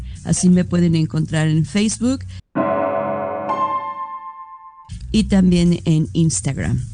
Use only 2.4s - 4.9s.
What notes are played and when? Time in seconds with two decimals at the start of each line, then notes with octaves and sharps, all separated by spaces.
2.55 F#1 G#2 E5
3.49 A5 C6